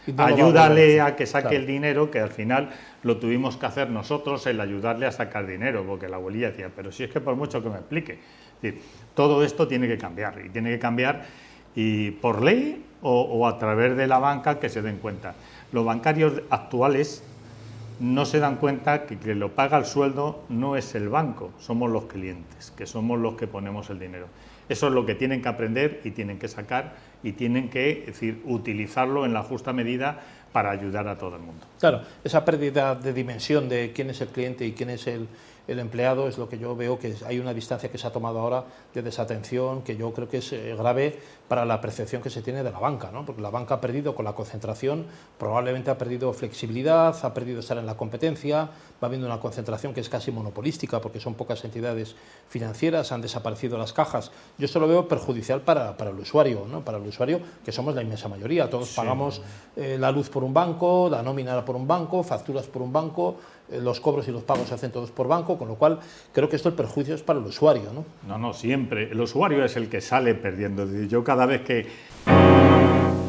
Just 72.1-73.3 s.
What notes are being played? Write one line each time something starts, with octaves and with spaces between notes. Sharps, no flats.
F#2 C3 D#3 F#3 C#4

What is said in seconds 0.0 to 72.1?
Ayúdale a, que saque el dinero, que al final lo tuvimos que hacer nosotros, el ayudarle a sacar dinero, porque la abuelilla decía, pero si es que por mucho que me explique. todo esto tiene que cambiar, y tiene que cambiar y por ley o, a través de la banca que se den cuenta. Los bancarios actuales no se dan cuenta que quien lo paga el sueldo no es el banco, somos los clientes, que somos los que ponemos el dinero. Eso es lo que tienen que aprender y tienen que sacar y tienen que decir, utilizarlo en la justa medida para ayudar a todo el mundo. Claro, esa pérdida de dimensión de quién es el cliente y quién es el, el empleado es lo que yo veo que hay una distancia que se ha tomado ahora de desatención que yo creo que es eh, grave para la percepción que se tiene de la banca, ¿no? porque la banca ha perdido con la concentración, probablemente ha perdido flexibilidad, ha perdido estar en la competencia, va habiendo una concentración que es casi monopolística porque son pocas entidades financieras, han desaparecido las cajas. Yo esto lo veo perjudicial para, para el usuario, ¿no? para el usuario que somos la inmensa mayoría, todos pagamos eh, la luz por un banco, la nómina por un banco, facturas por un banco, eh, los cobros y los pagos se hacen todos por banco, con lo cual creo que esto el perjuicio es para el usuario. No, no, no siempre. El usuario es el que sale perdiendo. Yo cada vez que